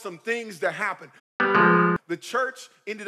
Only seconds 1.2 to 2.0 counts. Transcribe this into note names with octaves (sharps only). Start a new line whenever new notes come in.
G3 B3
F3 G#3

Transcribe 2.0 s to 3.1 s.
The church ended